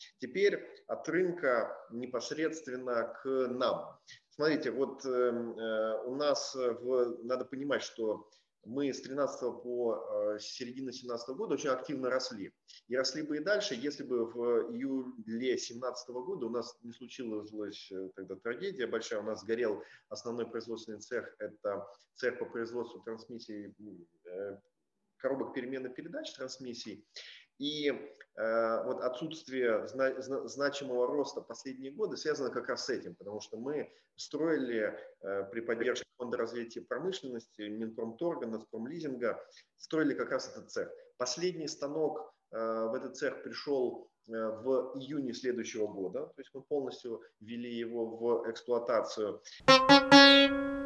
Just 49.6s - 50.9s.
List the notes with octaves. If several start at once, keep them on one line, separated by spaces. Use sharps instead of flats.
C4
C#4
C#4